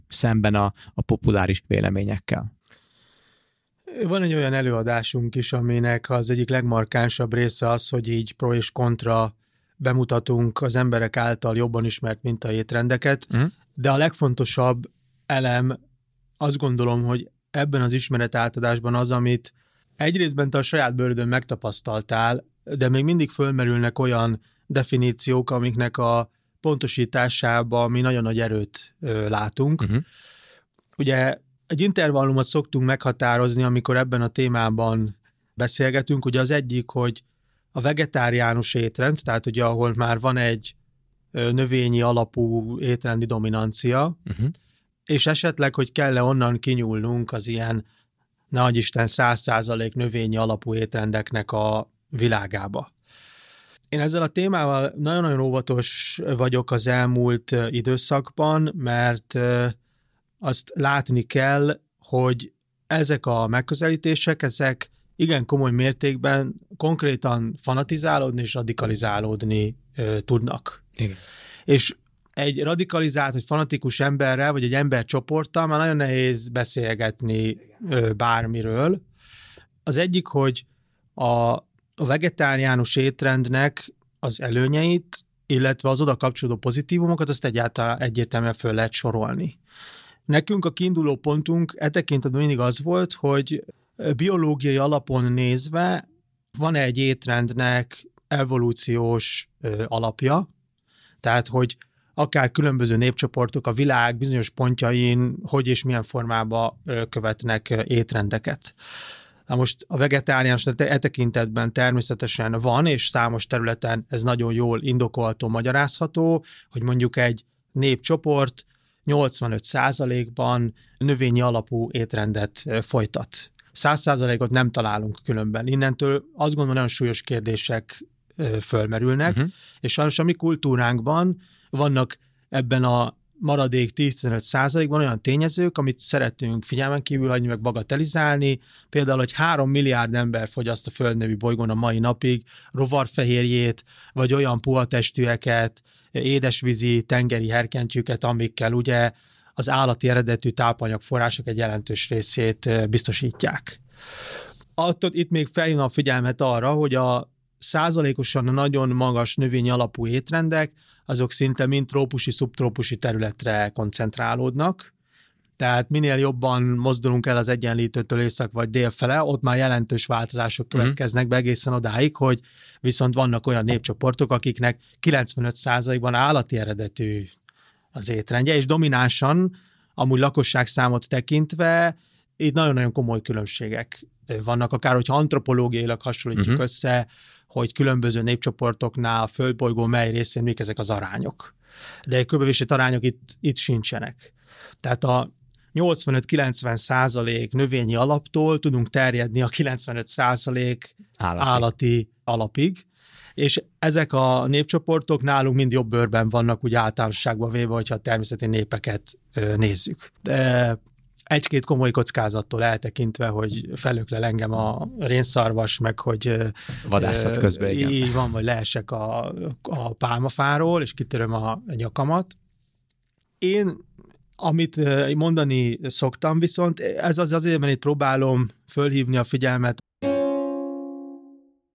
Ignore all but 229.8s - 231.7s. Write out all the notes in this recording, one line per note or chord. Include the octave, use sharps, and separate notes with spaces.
C4 C#4 F4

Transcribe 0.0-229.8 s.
szemben a, a populáris véleményekkel? Van egy olyan előadásunk is, aminek az egyik legmarkánsabb része az, hogy így pro és kontra bemutatunk az emberek által jobban ismert minta étrendeket, mm. de a legfontosabb elem azt gondolom, hogy ebben az ismeret átadásban az, amit egyrésztben te a saját bőrödön megtapasztaltál, de még mindig fölmerülnek olyan definíciók, amiknek a pontosításában mi nagyon nagy erőt ö, látunk. Uh-huh. Ugye egy intervallumot szoktunk meghatározni, amikor ebben a témában beszélgetünk. Ugye az egyik, hogy a vegetáriánus étrend, tehát ugye ahol már van egy növényi alapú étrendi dominancia, uh-huh. és esetleg, hogy kell-e onnan kinyúlnunk az ilyen nagy Isten száz százalék növényi alapú étrendeknek a világába. Én ezzel a témával nagyon-nagyon óvatos vagyok az elmúlt időszakban, mert azt látni kell, hogy ezek a megközelítések, ezek igen komoly mértékben konkrétan fanatizálódni és radikalizálódni ö, tudnak. Igen. És egy radikalizált, vagy fanatikus emberrel, vagy egy embercsoporttal már nagyon nehéz beszélgetni ö, bármiről. Az egyik, hogy a, a vegetáriánus étrendnek az előnyeit, illetve az oda kapcsolódó pozitívumokat, azt egyáltalán egyértelműen föl lehet sorolni. Nekünk a kiinduló pontunk e tekintetben mindig az volt, hogy biológiai alapon nézve van egy étrendnek evolúciós alapja, tehát hogy akár különböző népcsoportok a világ bizonyos pontjain hogy és milyen formában követnek étrendeket. Na most a vegetáriánus e tekintetben természetesen van, és számos területen ez nagyon jól indokolható, magyarázható, hogy mondjuk egy népcsoport 85%-ban növényi alapú étrendet folytat. 100%-ot nem találunk különben. Innentől azt gondolom, nagyon súlyos kérdések fölmerülnek, uh-huh. és sajnos a mi kultúránkban vannak ebben a maradék 10-15 százalékban olyan tényezők, amit szeretünk figyelmen kívül hagyni, meg bagatelizálni. Például, hogy 3 milliárd ember fogyaszt a Földnevi bolygón a mai napig rovarfehérjét, vagy olyan puhatestűeket, édesvízi, tengeri herkentyűket, amikkel ugye az állati eredetű tápanyagforrások egy jelentős részét biztosítják. Attól itt még feljön a figyelmet arra, hogy a százalékosan nagyon magas növényi alapú étrendek, azok szinte mind trópusi, szubtrópusi területre koncentrálódnak, tehát minél jobban mozdulunk el az egyenlítőtől észak vagy dél fele, ott már jelentős változások mhm. következnek be egészen odáig, hogy viszont vannak olyan népcsoportok, akiknek 95%-ban állati eredetű az étrendje, és dominánsan, amúgy lakosság számot tekintve, itt nagyon-nagyon komoly különbségek vannak, akár hogyha antropológiailag hasonlítjuk uh-huh. össze, hogy különböző népcsoportoknál a földbolygó mely részén mik ezek az arányok. De köbövését arányok itt, itt sincsenek. Tehát a 85-90 százalék növényi alaptól tudunk terjedni a 95 százalék állati. állati alapig, és ezek a népcsoportok nálunk mind jobb bőrben vannak, úgy általánosságban véve, hogyha a természeti népeket nézzük. De egy-két komoly kockázattól eltekintve, hogy felöklel engem a rénszarvas, meg hogy vadászat közben, igen. Így van, vagy leesek a, a pálmafáról, és kitöröm a nyakamat. Én amit mondani szoktam, viszont ez az azért, mert itt próbálom fölhívni a figyelmet